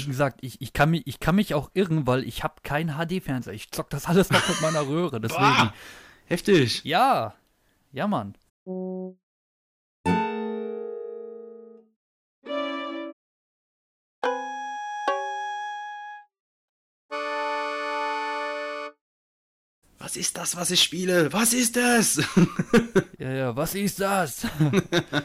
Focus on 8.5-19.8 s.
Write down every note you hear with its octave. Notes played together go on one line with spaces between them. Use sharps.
F#3
A3 G#4 A#4 F#5 A5
C#4 E4 D5
C4 B4 G#5
G4 C#5
D4 A4 D5 C#6 D#6 F#6